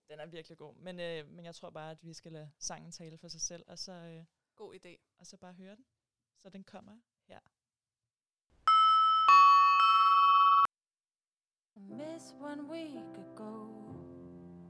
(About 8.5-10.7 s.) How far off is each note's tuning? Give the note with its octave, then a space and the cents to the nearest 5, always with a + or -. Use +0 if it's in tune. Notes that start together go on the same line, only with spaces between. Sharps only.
E6 -20
C#6 +25
E6 +5